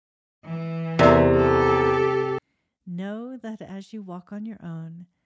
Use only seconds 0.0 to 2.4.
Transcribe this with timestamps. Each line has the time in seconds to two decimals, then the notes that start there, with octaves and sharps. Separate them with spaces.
0.45 E3
0.99 E2 C3 A#4 D5 E5
1.35 G4 A4